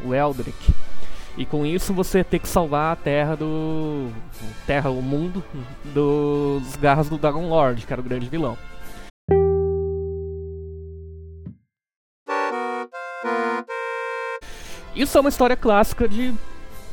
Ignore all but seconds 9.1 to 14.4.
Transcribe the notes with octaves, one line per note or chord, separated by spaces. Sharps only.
E2 G4
D4 G4 A#4 B4 C#5 A5
B3 F#4 A#4
C5 F5
A#3 B3 F4 A#4 B4
A#4 C5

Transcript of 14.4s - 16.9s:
Isso é uma história clássica de